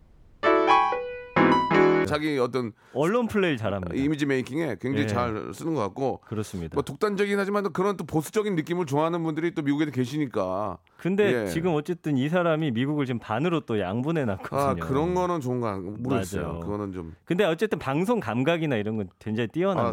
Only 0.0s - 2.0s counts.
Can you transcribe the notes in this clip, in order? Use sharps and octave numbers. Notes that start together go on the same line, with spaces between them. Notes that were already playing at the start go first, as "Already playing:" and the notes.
E4 F#4 A4 D5
G5 G#5 B5 C#6
B4
G#2 E3 B3 C4 F#4
B5
E3 G#3 D4 F#4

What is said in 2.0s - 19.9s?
자, 기 어떤 언론 플레이 잘합니다. 이미지 메이킹에 굉장히 예. 잘 쓰는 것 같고 그렇습니다. 뭐 독단적이긴 하지만 또 그런 또 보수적인 느낌을 좋아하는 분들이 또 미국에도 계시니까 근데 예. 지금 어쨌든 이 사람이 미국을 지금 반으로 또 양분해 놨거든요. 아 그런 거는 좋은가 모르겠어요. 맞아요. 그거는 좀 근데 어쨌든 방송 감각이나 이런 건 굉장히 뛰어난 아, 거고.